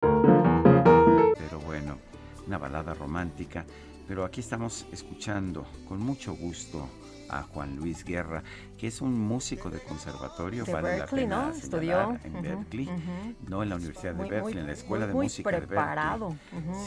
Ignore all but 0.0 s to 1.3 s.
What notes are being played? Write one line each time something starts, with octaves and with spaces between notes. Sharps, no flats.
D2 A#4
D3 F3
E2
C#3 F3
E2 A#4
E3
A4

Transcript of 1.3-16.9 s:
pero bueno, una balada romántica. Pero aquí estamos escuchando con mucho gusto a Juan Luis Guerra, que es un músico de conservatorio, De vale Berkeley, la pena ¿no? Estudió. en Berkeley, no en la Universidad de Berkeley, muy, en la Escuela de Música de preparado, Berkeley. ujú.